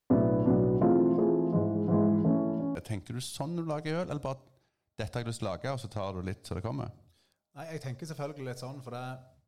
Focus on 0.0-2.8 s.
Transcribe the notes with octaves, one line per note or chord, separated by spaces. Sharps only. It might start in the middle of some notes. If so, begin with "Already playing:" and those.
B1 A2 F#3 B3 D4
B1 A2 F#3 B3 D4
E3 A3 C4 F4 G#4
E3 A3 C4 F4 G#4
G#2 E3 G#3
G#2 E3 G#3
E3 A3 C#4
C#4